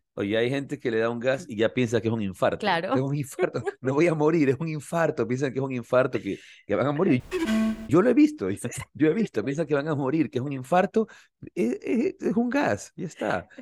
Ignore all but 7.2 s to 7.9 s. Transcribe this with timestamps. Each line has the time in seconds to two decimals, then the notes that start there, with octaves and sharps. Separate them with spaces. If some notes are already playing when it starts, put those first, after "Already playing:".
7.32 F#4
7.39 E4
7.46 A3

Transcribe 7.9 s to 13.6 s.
Yo lo he visto, yo he visto. Piensan que van a morir, que es un infarto. Es, es- es un gas, ya está.